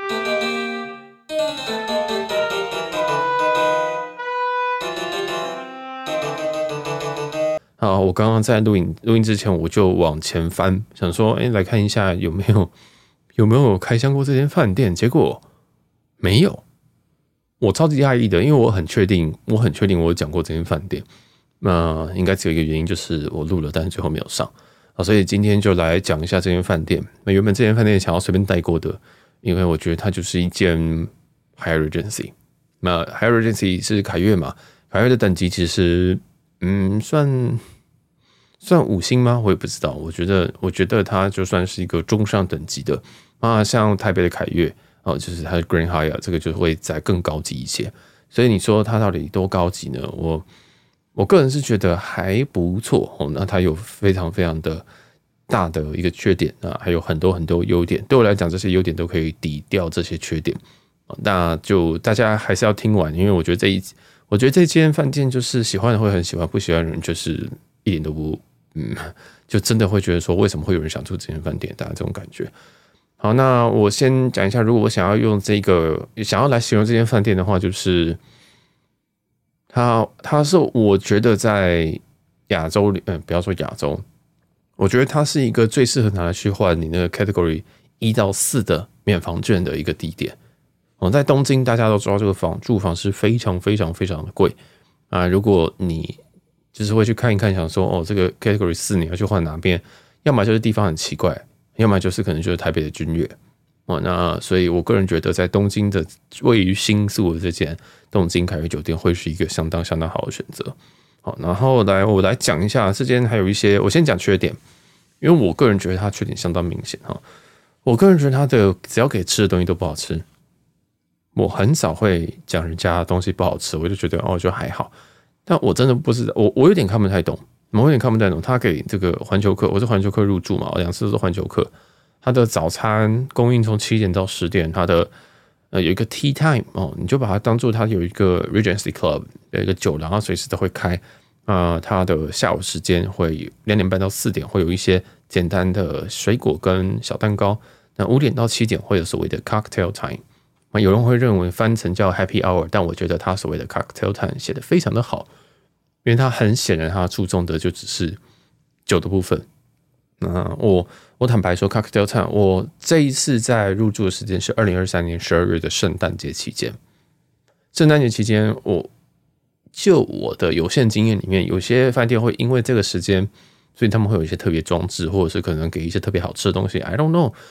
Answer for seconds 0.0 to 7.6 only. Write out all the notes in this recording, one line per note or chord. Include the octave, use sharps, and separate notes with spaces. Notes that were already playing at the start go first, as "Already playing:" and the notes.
Already playing: G4
A3 B3
G#3 A#3
A#3 C4
D#4
D4
C#4
C4
A3 B3 A4
G#3 A#3
G3 A3
F#3 G#3 A#4
F3 G3
E3 F#3
D#3 F3 B4
D3 E3
D#3
D#3 F3
B4
E3 F#3 F4
E3 F#3
F3 G3
E3 F#3
C4
D#3 F3
D3 E3
D#3
D#3
D3 B3
D3 E3
D3 E3
D3
D#3